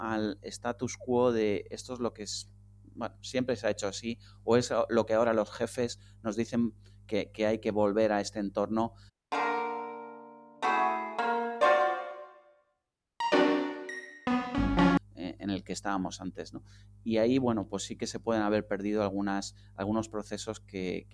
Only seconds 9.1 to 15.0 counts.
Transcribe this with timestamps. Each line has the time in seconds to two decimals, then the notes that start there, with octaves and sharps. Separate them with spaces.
9.32 D3 A#3 A#4
10.62 A3 E4 F#4 G#4
11.18 A#3
11.61 F4 F#4 C5 D5
13.20 A#5
13.32 C4 D4 F#4 A#4 D5
13.89 A#6
14.27 B3
14.55 G1 C#4
14.77 F3 C#4 F4